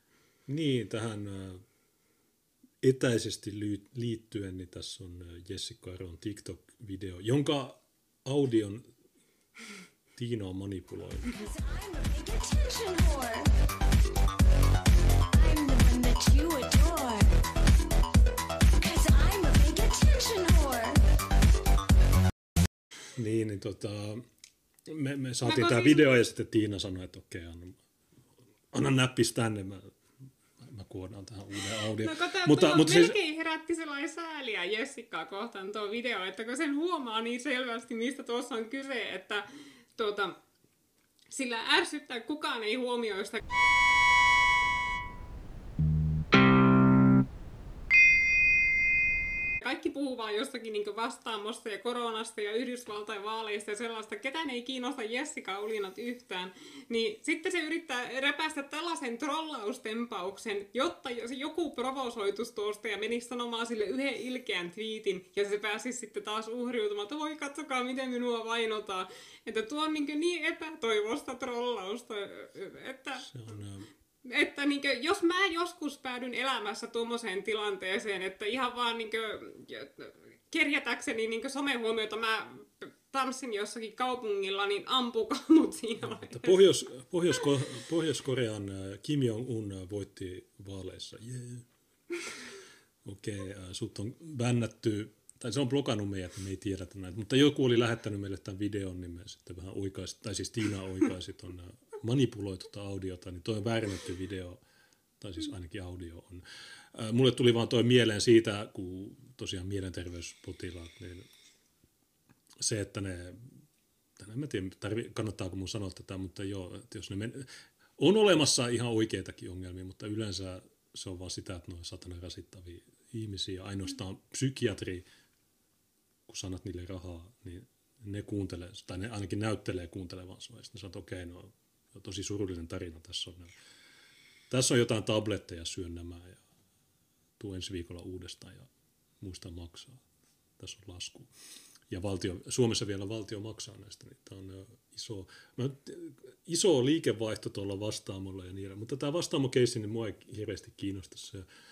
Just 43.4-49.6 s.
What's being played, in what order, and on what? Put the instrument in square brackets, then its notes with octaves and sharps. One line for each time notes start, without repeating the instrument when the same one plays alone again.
[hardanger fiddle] B5 C#6
[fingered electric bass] D#2
[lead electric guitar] C3 G3
[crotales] C7 D#7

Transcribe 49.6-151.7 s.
Kaikki puhuu vaan jostakin niin vastaamosta ja koronasta ja Yhdysvaltain vaaleista ja sellaista. Ketään ei kiinnosta Jessica Ulinat yhtään. Niin sitten se yrittää repästä tällaisen trollaustempauksen, jotta jos joku provosoitus tuosta ja menisi sanomaan sille yhden ilkeän twiitin ja se pääsisi sitten taas uhriutumaan, että voi katsokaa miten minua vainotaan. Että tuo on niin, niin epätoivosta trollausta, että... Se on, että niin kuin, jos mä joskus päädyn elämässä tuommoiseen tilanteeseen, että ihan vaan niin kuin, kerjätäkseni niin somehuomiota mä tanssin jossakin kaupungilla, niin ampukaa mut siinä no, Pohjois, Pohjois, Pohjois-Korean äh, Kim Jong-un äh, voitti vaaleissa. Yeah. Okei, okay, äh, sut on bännätty, tai se on blokannut meidät, me ei tiedetä näitä, mutta joku oli lähettänyt meille tämän videon, niin me sitten vähän oikaisit, tai siis Tiina oikaisi tuon manipuloitu tuota audiota, niin tuo on väärennetty video, tai siis ainakin audio on. Mulle tuli vaan toi mieleen siitä, kun tosiaan mielenterveyspotilaat, niin se, että ne, en tiedä, tarvi, kannattaako mun sanoa tätä, mutta joo, että jos ne men, on olemassa ihan oikeitakin ongelmia, mutta yleensä se on vaan sitä, että ne on satana rasittavia ihmisiä. Ainoastaan psykiatri, kun sanat niille rahaa, niin ne kuuntelee, tai ne ainakin näyttelee kuuntelevan sua, ja sitten ne sanoo, että okei, okay, no tosi surullinen tarina tässä on. Tässä on jotain tabletteja, syön nämä ja tuu ensi viikolla uudestaan ja muista maksaa. Tässä on lasku. Ja valtio, Suomessa vielä valtio maksaa näistä, niin tämä on iso, mä, iso liikevaihto tuolla vastaamolla ja niin Mutta tämä vastaamo-keissi, niin mua ei hirveästi kiinnosta se.